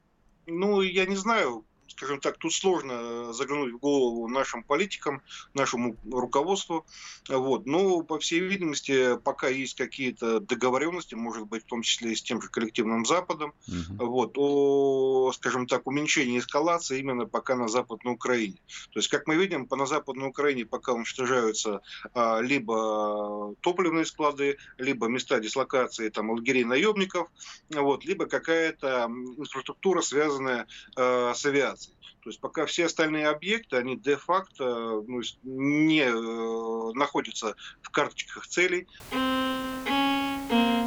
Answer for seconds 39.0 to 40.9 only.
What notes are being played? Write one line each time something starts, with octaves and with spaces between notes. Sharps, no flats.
C4
C#4
A#3 C4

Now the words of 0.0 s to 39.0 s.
Ну, я не знаю скажем так, тут сложно э, заглянуть в голову нашим политикам, нашему руководству. Вот. Но, по всей видимости, пока есть какие-то договоренности, может быть, в том числе и с тем же коллективным Западом, угу. вот, о, скажем так, уменьшении эскалации именно пока на Западной Украине. То есть, как мы видим, по на Западной Украине пока уничтожаются а, либо топливные склады, либо места дислокации там, лагерей наемников, вот, либо какая-то инфраструктура, связанная а, с авиацией. То есть пока все остальные объекты, они де-факто ну, не э, находятся в карточках целей,